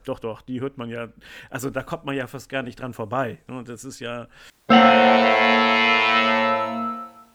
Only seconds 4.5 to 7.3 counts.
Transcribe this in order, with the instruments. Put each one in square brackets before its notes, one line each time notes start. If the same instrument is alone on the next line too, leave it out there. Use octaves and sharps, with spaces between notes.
[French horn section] A2 [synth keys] A#3 [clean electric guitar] C5 C#5 F#5 [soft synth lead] E6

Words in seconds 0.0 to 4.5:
Doch, doch, die hört man ja. Also da kommt man ja fast gar nicht dran vorbei. Und ne? das ist ja